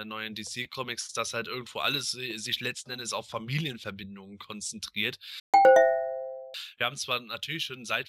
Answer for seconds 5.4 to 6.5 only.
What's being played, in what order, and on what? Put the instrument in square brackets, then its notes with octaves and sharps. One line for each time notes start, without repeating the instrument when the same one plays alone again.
[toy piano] G5
C5
E5